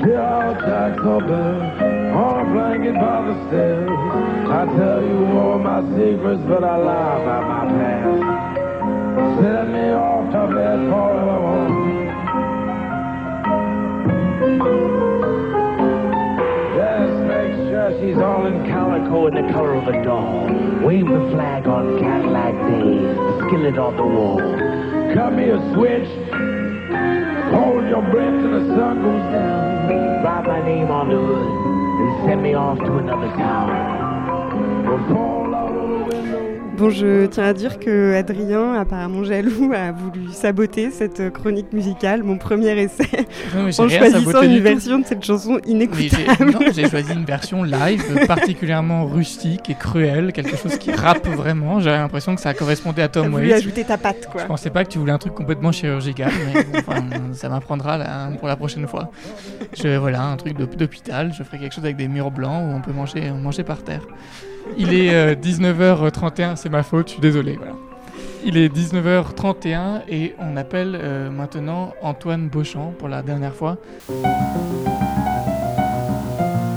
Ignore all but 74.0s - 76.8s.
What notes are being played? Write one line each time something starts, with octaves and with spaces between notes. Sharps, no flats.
C3
C#2 F#5
C#2
F3
C3
C#2 G5
C#2 G5
C#2 G#5
F#5
B2 G5
C#2 E5
B2 F5
C#2 F#5
B2
C#2
B2
F3 F5
A#2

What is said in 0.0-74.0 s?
Get out Jackson Bell on a blanket by the stairs. I tell you all my secrets, but I lie about my past. Send me off to bed forevermore. Sure all in calico in the color of a doll. Wave the flag on Cadillac days, the skillet on the wall. Cut me a switch. Hold your breath till the sun goes down. Write my name on the hood and send me off to another town. Fall out of the window. Bon, je tiens à dire que Adrien, apparemment jaloux, a voulu saboter cette chronique musicale, mon premier essai, Non, en choisissant une version de cette chanson inécoutable. non, j'ai choisi une version live particulièrement rustique et cruelle, quelque chose qui rappe vraiment. J'avais l'impression que ça correspondait à Tom Waits. ajouter ta patte, quoi. Je pensais pas que tu voulais un truc complètement chirurgical, mais bon, enfin, ça m'apprendra pour la prochaine fois. Je, voilà, un truc d'hôp- d'hôpital. Je ferai quelque chose avec des murs blancs où on peut manger, manger par terre. Il est euh, 19h31, c'est ma faute, je suis désolé. Voilà. Il est 19h31 et on appelle euh, maintenant Antoine Beauchamp pour la dernière fois.